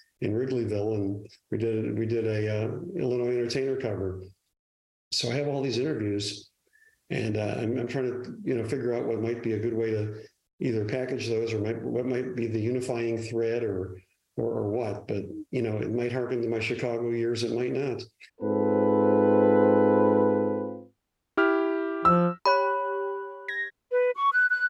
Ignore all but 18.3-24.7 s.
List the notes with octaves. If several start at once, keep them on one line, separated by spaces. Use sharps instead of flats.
G#2 C4 F4 A4 B4
E4 G4 F6
F3 E6
G4 C#5 B5 F#6
G#6 A#6
B4
C#6
F#6
F#6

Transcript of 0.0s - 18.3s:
in Wrigleyville, and we did we did a uh, Illinois Entertainer cover. So I have all these interviews, and uh, I'm, I'm trying to you know figure out what might be a good way to either package those or might, what might be the unifying thread or, or, or what. But you know, it might harken to my Chicago years. It might not.